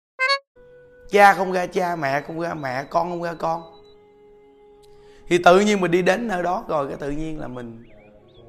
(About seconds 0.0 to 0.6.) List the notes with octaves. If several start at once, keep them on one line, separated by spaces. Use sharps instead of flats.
C5
C#5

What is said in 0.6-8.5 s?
cha không ra cha mẹ không ra mẹ con không ra con thì tự nhiên mình đi đến nơi đó rồi cái tự nhiên là mình